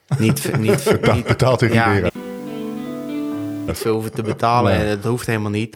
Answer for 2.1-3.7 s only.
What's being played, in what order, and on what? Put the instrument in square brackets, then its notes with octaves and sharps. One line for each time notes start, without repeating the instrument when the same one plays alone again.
[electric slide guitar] G3 [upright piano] B3
[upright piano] D3
[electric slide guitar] A3
[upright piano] D3
[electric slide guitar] B3
[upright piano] E4
[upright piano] A3 [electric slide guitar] D4
[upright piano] A2